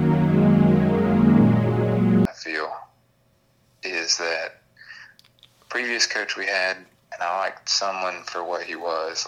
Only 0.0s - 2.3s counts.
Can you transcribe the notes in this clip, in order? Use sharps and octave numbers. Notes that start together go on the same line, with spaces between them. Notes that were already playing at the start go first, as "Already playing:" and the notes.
Already playing: F#2 D#3 F#3 A#3
G#3
A#2 F#3 G#3
G#3